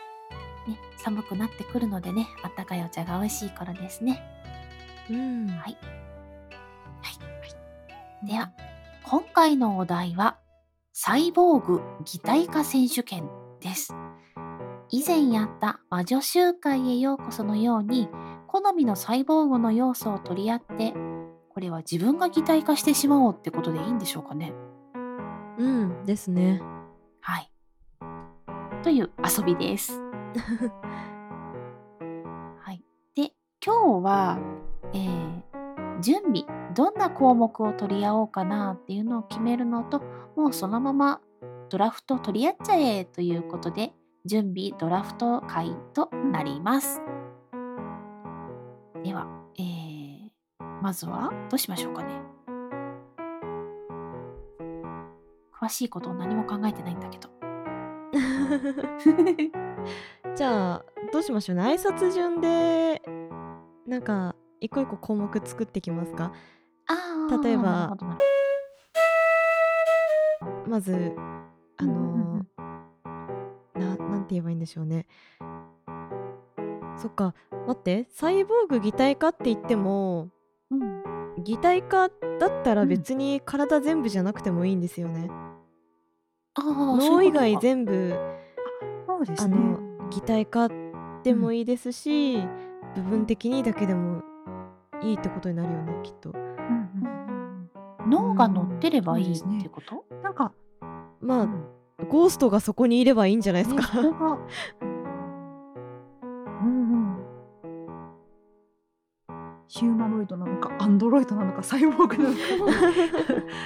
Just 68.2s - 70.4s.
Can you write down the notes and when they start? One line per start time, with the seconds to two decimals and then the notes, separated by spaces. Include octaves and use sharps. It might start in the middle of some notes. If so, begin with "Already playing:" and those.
Already playing: C#5
68.96 E5
69.86 E5
70.08 D#5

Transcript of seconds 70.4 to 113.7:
まずあうんうんのーななんて言えばいいんでしょうねそっか。待って。サイボーグ擬態化って言ってもうん擬態化だったら別に体全部じゃなくてもいいんですよね、あー脳以外部全部あそうですね。の擬態化でもいいですし、部分的にだけでもいいってことになるよねきっと。うんうん脳が乗ってればいいってこと、なんかまあ、うん。ゴーストがそこにいればいいんじゃないですね、か、そヒューマノイドなのか、アンドロイドなのか、サイボーグなのか。